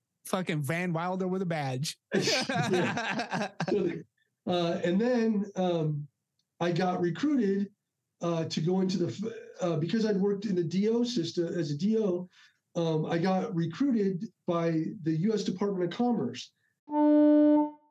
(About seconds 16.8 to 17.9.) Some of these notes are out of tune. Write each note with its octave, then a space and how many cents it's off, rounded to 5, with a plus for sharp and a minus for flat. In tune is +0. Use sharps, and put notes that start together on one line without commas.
D4 +30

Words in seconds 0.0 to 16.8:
Fucking Van Wilder with a badge. Yeah. uh, and then um, I got recruited uh, to go into the uh, because I'd worked in the DO system as a DO. Um, I got recruited by the U.S. Department of Commerce